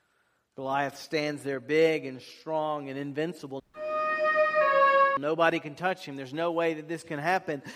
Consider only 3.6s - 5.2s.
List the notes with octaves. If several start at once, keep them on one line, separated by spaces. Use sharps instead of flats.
D#5
C#5